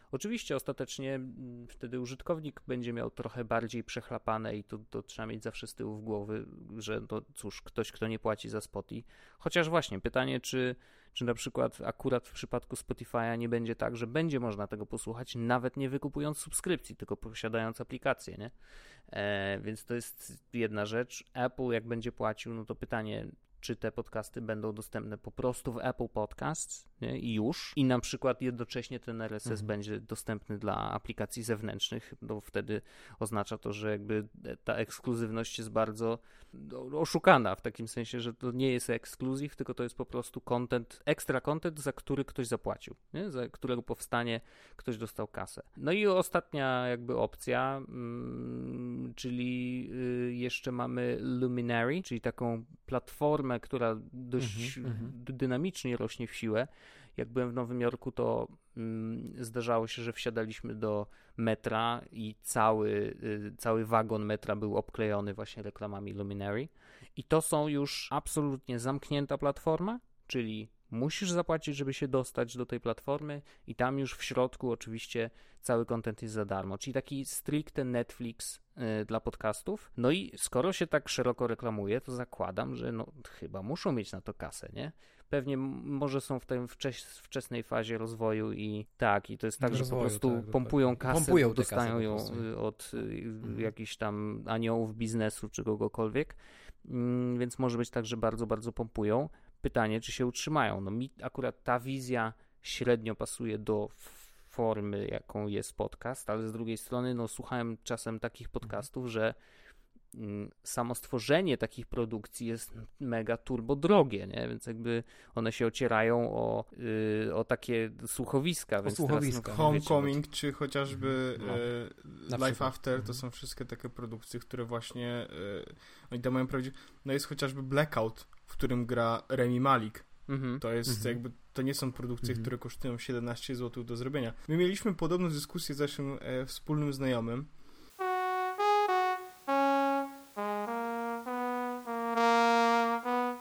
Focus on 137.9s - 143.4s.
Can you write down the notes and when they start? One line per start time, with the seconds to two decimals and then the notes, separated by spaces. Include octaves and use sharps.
138.00 F#4
138.59 G#4
138.88 F#4
139.48 C#4
140.37 G#3
140.67 A#3
141.27 B3
141.86 A#3
142.16 A#3
143.05 B3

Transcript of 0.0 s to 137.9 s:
Oczywiście ostatecznie mm, wtedy użytkownik będzie miał trochę bardziej przechlapane i to, to trzeba mieć zawsze z tyłu w głowy, że to cóż, ktoś, kto nie płaci za Spotify. Chociaż właśnie pytanie, czy, czy na przykład akurat w przypadku Spotify'a nie będzie tak, że będzie można tego posłuchać, nawet nie wykupując subskrypcji, tylko posiadając aplikację, nie? E, więc to jest jedna rzecz. Apple jak będzie płacił, no to pytanie, czy te podcasty będą dostępne po prostu w Apple Podcasts nie? i już. I na przykład jednocześnie ten RSS mhm. będzie dostępny dla aplikacji zewnętrznych, bo wtedy oznacza to, że jakby ta ekskluzywność jest bardzo no, oszukana, w takim sensie, że to nie jest ekskluzyw, tylko to jest po prostu content, ekstra content, za który ktoś zapłacił, nie? za którego powstanie ktoś dostał kasę. No i ostatnia jakby opcja, mm, czyli y, jeszcze mamy Luminary, czyli taką platformę, która dość mm -hmm, dynamicznie rośnie w siłę. Jak byłem w Nowym Jorku, to mm, zdarzało się, że wsiadaliśmy do metra i cały, y, cały wagon metra był obklejony właśnie reklamami Luminary. I to są już absolutnie zamknięta platforma, czyli musisz zapłacić, żeby się dostać do tej platformy i tam już w środku oczywiście cały kontent jest za darmo, czyli taki stricte Netflix y, dla podcastów. No i skoro się tak szeroko reklamuje, to zakładam, że no chyba muszą mieć na to kasę, nie? Pewnie może są w tej wczesnej fazie rozwoju i tak, i to jest tak, rozwoju, że po prostu tak, pompują kasę, pompują dostają ją y, od y, mhm. jakichś tam aniołów biznesu czy kogokolwiek, mm, więc może być tak, że bardzo, bardzo pompują. Pytanie, czy się utrzymają. No mi akurat ta wizja średnio pasuje do formy, jaką jest podcast, ale z drugiej strony, no słuchałem czasem takich podcastów, że mm, samo stworzenie takich produkcji jest mega turbo drogie, nie? więc jakby one się ocierają o, yy, o takie słuchowiska. O więc słuchowiska. Teraz, no, Homecoming, wiecie, czy chociażby no, Life After, to są wszystkie takie produkcje, które właśnie yy, oni tam mają prawdziwe... No jest chociażby Blackout, w którym gra Remy Malik. Mhm. To jest mhm. jakby, to nie są produkcje, mhm. które kosztują 17 zł do zrobienia. My mieliśmy podobną dyskusję z naszym e, wspólnym znajomym